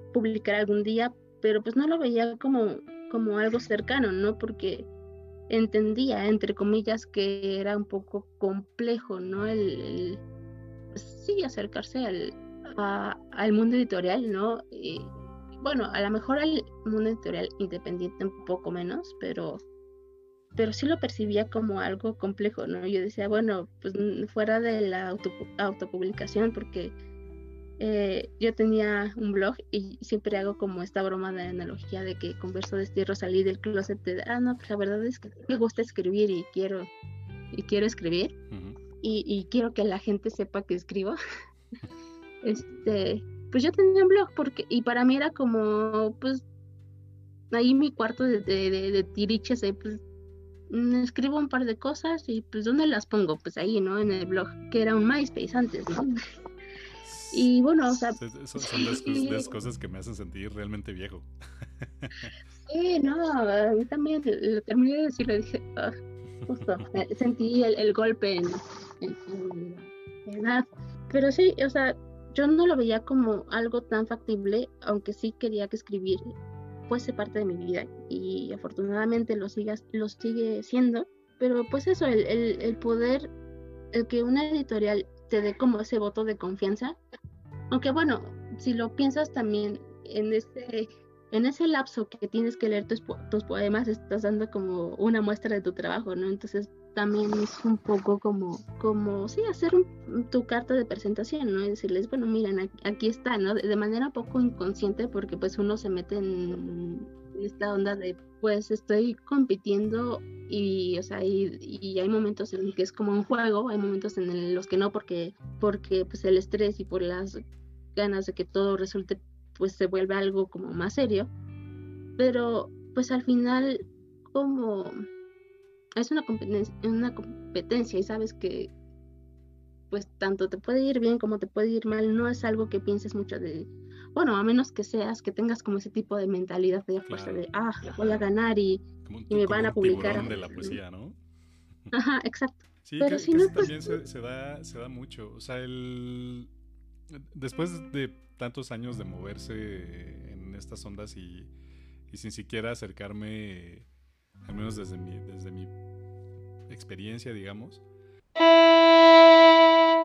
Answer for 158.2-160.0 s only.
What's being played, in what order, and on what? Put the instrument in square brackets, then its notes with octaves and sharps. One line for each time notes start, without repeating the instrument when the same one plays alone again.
[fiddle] E4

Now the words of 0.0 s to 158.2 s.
publicar algún día, pero pues no lo veía como como algo cercano, ¿no? Porque entendía, entre comillas, que era un poco complejo, ¿no? El, pues, sí, acercarse al, al mundo editorial, ¿no? Y, bueno, a lo mejor al mundo editorial independiente un poco menos, pero, pero sí lo percibía como algo complejo, ¿no? Yo decía, bueno, pues fuera de la autopublicación, porque eh, yo tenía un blog y siempre hago como esta broma de analogía de que con verso de estierro salí del closet de, ah, no, pues la verdad es que me gusta escribir y quiero, y quiero escribir y, quiero que la gente sepa que escribo. este, pues yo tenía un blog porque, y para mí era como, pues, ahí mi cuarto de, de, de, tiriches, pues, mm, escribo un par de cosas y pues, ¿dónde las pongo? Pues ahí, ¿no? En el blog, que era un MySpace antes, ¿no? Y bueno, o sea... Son, las, cosas que me hacen sentir realmente viejo. Sí, no, a mí también lo terminé de decir, le dije, ah, justo, sentí el, golpe en, en, edad. Pero sí, o sea, yo no lo veía como algo tan factible, aunque sí quería que escribir fuese parte de mi vida y afortunadamente lo, sigas, lo sigue siendo. Pero pues eso, el, el, el poder, el que una editorial te dé como ese voto de confianza. Aunque bueno, si lo piensas también en ese, en ese lapso que tienes que leer tus, tus poemas, estás dando como una muestra de tu trabajo, ¿no? Entonces también es un poco como, como sí, hacer tu carta de presentación, ¿no? Y decirles, bueno, miren, aquí está, ¿no? De, manera poco inconsciente porque pues uno se mete en esta onda de, pues estoy compitiendo y, o sea, y, hay momentos en los que es como un juego, hay momentos en los que no porque, porque pues el estrés y por las ganas de que todo resulte, pues se vuelve algo como más serio, pero pues al final como es una competencia, una competencia y sabes que pues tanto te puede ir bien como te puede ir mal, no es algo que pienses mucho de, bueno, a menos que seas, que tengas como ese tipo de mentalidad de fuerza de, ah, voy a ganar y, me van a publicar. de la poesía, ¿no? Ajá, exacto. Sí, Pero si no, pues, también se, da, se da mucho, o sea, el... Después de tantos años de moverse en estas ondas y y sin siquiera acercarme, al menos desde mi, desde mi experiencia, digamos,